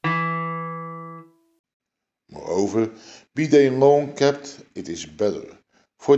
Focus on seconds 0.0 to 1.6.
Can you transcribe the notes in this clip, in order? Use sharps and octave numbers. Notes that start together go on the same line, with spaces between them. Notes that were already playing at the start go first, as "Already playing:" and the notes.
E3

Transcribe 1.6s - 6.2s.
Moreover, be they long kept, it is better, for